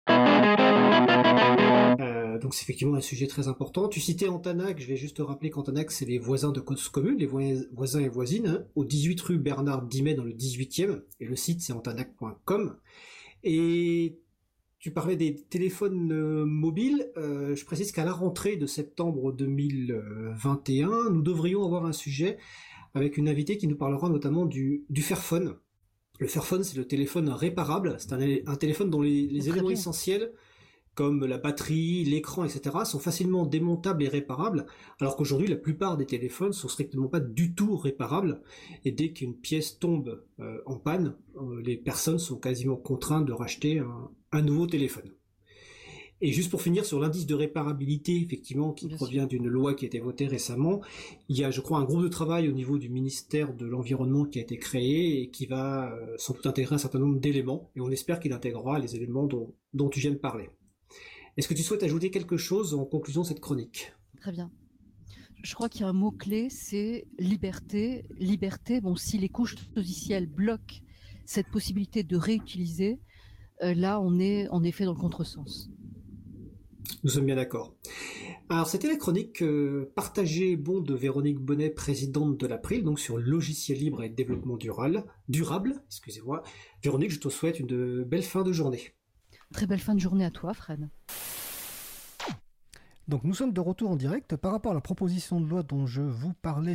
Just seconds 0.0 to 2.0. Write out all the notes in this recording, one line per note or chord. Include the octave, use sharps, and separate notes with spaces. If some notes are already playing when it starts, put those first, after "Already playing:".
B2 E4
G#3 D4
G#3
G#3 C4
B2
B2 E4
B2 F4
B2 E4
A3
B2 B3
B2 G#3
G#3